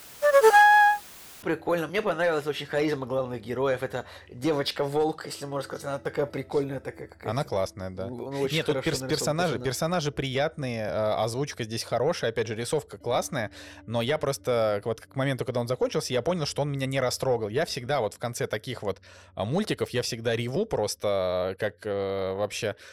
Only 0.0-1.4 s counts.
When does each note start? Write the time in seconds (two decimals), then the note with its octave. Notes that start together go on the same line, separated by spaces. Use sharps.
0.22 D5
0.32 C#5
0.42 A4
0.52 G#5